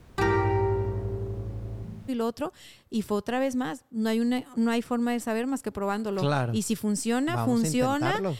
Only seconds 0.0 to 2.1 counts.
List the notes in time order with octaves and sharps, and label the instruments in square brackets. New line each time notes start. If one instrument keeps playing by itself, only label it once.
[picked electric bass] A1 G3 [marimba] G2 E4 A#6 [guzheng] G4 A#4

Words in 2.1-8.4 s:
y lo otro. Y fue otra vez más, no hay una, no hay forma de saber más que probándolo. Claro. Y si funciona, Vamos funciona.